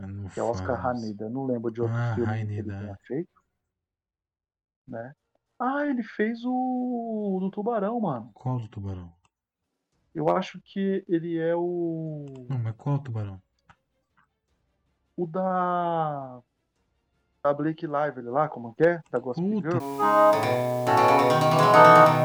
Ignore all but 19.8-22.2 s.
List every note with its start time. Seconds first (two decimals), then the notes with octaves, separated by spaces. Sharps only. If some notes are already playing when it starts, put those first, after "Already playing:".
Already playing: C#3
19.99 G#3 D#4 G#4
20.33 A2
20.43 B2
20.86 A2 C#4 F#4 A4
20.97 B2
21.08 C#3
21.19 B2
21.30 D#3
21.41 D#3
21.51 E3
21.59 F#3 G#3
21.73 E3 D#4 A4 D#5 F#5
21.85 E3
21.95 D#3
22.06 B2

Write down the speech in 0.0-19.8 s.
que é o Oscar. Haneda. Não lembro de outro Ah, filme que ele tenha feito. Né? Ah, ele fez o do Tubarão, mano. Qual do tubarão? Eu acho que ele é o. Não, mas qual tubarão? O da. Da Blake Lively lá, como que é? Da Gospel Girl.